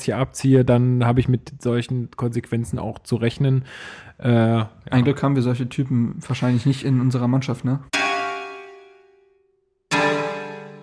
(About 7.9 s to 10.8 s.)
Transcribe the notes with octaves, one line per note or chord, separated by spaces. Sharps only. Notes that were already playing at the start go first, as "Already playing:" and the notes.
F#4 G4 F5 G#5
D3 G3 G#4 A4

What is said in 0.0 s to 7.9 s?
hier abziehe, dann habe ich mit solchen Konsequenzen auch zu rechnen. Äh, ja. Ein Glück haben wir solche Typen wahrscheinlich nicht in unserer Mannschaft, ne?